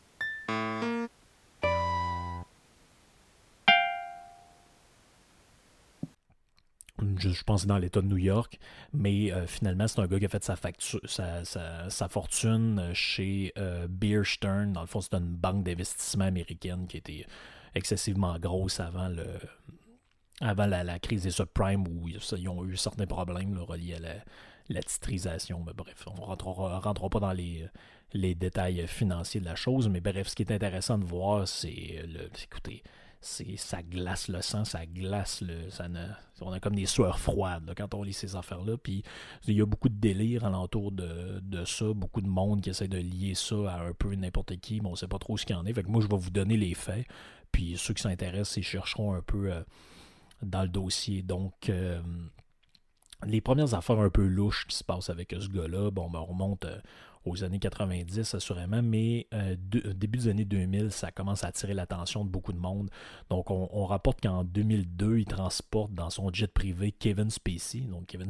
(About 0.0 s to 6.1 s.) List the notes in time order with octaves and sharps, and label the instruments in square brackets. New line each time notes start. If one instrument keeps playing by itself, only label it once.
[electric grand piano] A6
A2
A#3
[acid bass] F2 [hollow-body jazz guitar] D5 [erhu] B5
[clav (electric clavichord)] F5 G5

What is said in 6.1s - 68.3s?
je, pense dans l'État de New York, mais euh, finalement, c'est un gars qui a fait sa, fortune chez euh, Bear Stearns. Dans le fond, c'est une banque d'investissement américaine qui était excessivement grosse avant le avant la, crise des subprimes où ils ont eu certains problèmes reliés à la, titrisation. Mais bref, on ne rentrera, pas dans les, les détails financiers de la chose, mais bref, ce qui est intéressant de voir, c'est le. Écoutez, ça glace le sang, ça glace le. On a comme des sueurs froides quand on lit ces affaires-là. Puis il y a beaucoup de délire alentour de, de ça, beaucoup de monde qui essaie de lier ça à un peu n'importe qui, mais on sait pas trop ce qu'il y en est. Fait que moi, je vais vous donner les faits. Puis ceux qui s'intéressent, ils chercheront un peu euh, dans le dossier. Donc. Euh, les premières affaires un peu louches qui se passent avec ce gars-là, bon, ben, on remonte euh, aux années 90 assurément, mais euh, début des années 2000, ça commence à attirer l'attention de beaucoup de monde. Donc on, rapporte qu'en 2002, il transporte dans son jet privé Kevin Spacey, donc Kevin